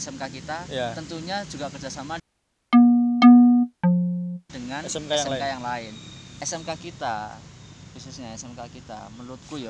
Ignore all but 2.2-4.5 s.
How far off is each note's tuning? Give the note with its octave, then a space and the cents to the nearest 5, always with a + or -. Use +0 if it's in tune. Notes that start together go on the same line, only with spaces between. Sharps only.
B3 -45
B3 -25
F3 +25